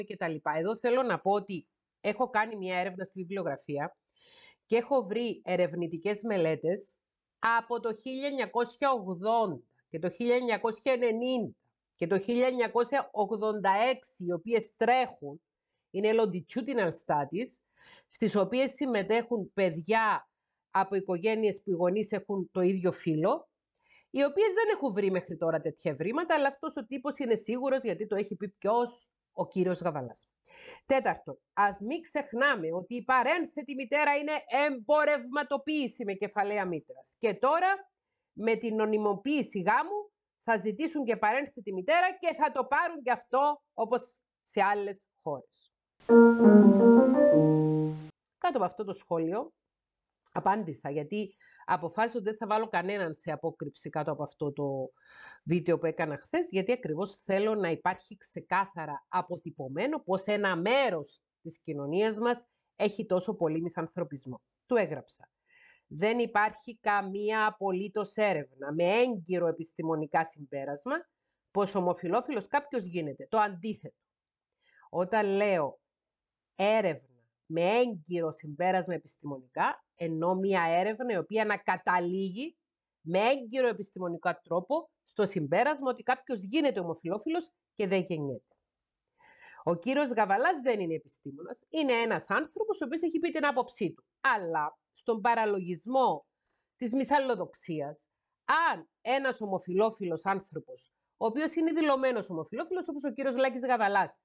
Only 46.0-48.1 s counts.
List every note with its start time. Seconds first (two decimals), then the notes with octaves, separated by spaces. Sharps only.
46.09 A#3
46.39 A#3
46.44 G#3
46.62 G3
46.79 A#3
46.97 C4
47.14 D4
47.32 D#3